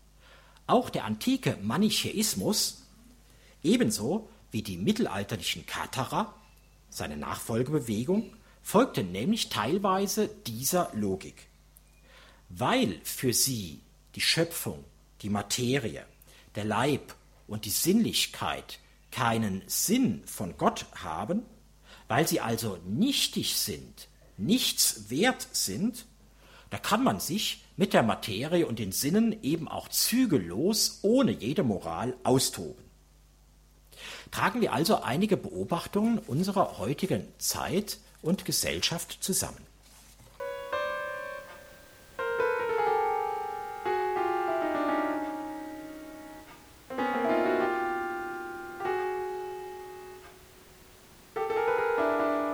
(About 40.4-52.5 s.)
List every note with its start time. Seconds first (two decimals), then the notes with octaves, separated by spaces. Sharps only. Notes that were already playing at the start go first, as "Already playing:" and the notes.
Already playing: B4 C#5
40.73 C5 D5
42.19 A#4 C5
42.39 A4 B4
42.59 A#4
42.69 A4
42.78 G#4
42.86 G4 A4
43.85 F#4 G#4
44.16 F4 G4
44.48 E4
44.62 D#4
44.75 D4
44.89 C#4 D#4
46.90 C4
46.98 B3 C#4
47.14 A#3 C4
47.25 E4
47.29 D#4 F4
47.44 E4 F#4
47.60 F4 G4
48.80 G4
48.85 F#4 G#4
51.36 G4 A4
51.50 A4
51.56 G#4 A#4
51.68 B4
51.77 G#4 A#4
51.98 D4 E4
52.19 D4 E4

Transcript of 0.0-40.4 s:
Auch der antike Manichäismus, ebenso wie die mittelalterlichen Katharer, seine Nachfolgebewegung, folgte nämlich teilweise dieser Logik. Weil für sie die Schöpfung, die Materie, der Leib und die Sinnlichkeit keinen Sinn von Gott haben, weil sie also nichtig sind, nichts wert sind, da kann man sich mit der Materie und den Sinnen eben auch zügellos, ohne jede Moral austoben. Tragen wir also einige Beobachtungen unserer heutigen Zeit und Gesellschaft zusammen.